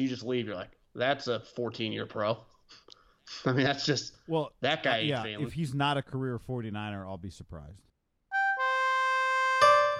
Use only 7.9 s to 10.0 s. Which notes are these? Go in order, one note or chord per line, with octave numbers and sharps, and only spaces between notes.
G5
C5
D5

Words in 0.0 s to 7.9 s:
You just leave. You're like, that's a 14 year pro. I mean, that's just Well, that guy. yeah. If he's not a career 49er, I'll be surprised.